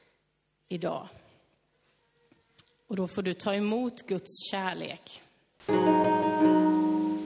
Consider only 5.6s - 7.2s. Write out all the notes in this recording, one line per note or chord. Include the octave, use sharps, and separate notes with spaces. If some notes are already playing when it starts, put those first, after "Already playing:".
G#2 F#3 G#4
D#4
D#4
D#4
G#2 F#3